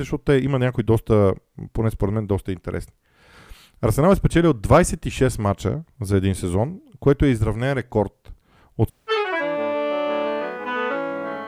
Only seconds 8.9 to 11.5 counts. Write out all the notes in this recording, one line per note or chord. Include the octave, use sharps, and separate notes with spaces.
A4
G#4
F#4
E4
E3 D4
A2
A3
F#3
A2
A3
F#3 B3
G#2
B3
A3
E3 C#4
G#2
A3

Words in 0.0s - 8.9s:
защото те има някои доста, поне според мен, доста интересни. Арсенал е спечелил 26 мача за един сезон, което е изравнен рекорд от